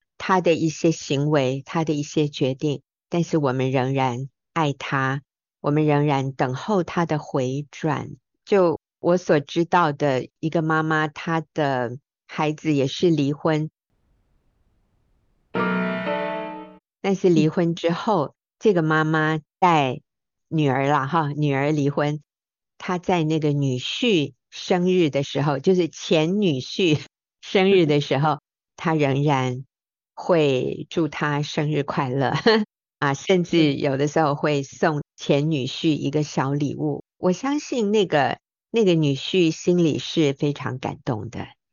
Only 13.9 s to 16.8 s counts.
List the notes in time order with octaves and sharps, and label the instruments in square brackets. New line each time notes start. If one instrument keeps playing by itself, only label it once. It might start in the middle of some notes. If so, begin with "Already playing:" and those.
[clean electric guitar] B2 [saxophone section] E3 A3 [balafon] F#3 D6 [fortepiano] A#4
[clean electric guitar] D#4 A4 [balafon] D5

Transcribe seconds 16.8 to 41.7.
但是离婚之后，嗯、这个妈妈带女儿了哈，女儿离婚，她在那个女婿生日的时候，就是前女婿生日的时候，她仍然会祝他生日快乐。啊，甚至有的时候会送前女婿一个小礼物。我相信那个那个女婿心里是非常感动的。